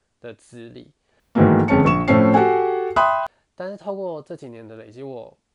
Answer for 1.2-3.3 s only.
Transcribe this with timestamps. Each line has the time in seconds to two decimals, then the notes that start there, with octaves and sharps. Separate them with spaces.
1.35 G#2 D#3 E3 F#3 A3 A#3
1.68 G1 F2 G#3 C#4 A5 C#7
1.85 A#1 C#6 E7
2.08 A2 F3 A3 C4 C#4 C7
2.34 F#4 G4 A4 F#5 G#5
2.96 E5 G5 B5 C6 D#6 F#6